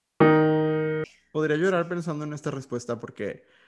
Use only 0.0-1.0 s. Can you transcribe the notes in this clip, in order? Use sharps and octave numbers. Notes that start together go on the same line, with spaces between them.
D#3 D#4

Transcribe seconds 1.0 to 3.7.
Podría llorar pensando en esta respuesta porque